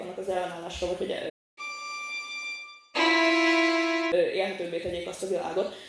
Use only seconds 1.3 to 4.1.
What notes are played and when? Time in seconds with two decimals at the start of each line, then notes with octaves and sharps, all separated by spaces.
1.59 D6
2.95 E4 F4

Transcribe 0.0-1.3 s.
vannak az ellenállásra, vagy hogy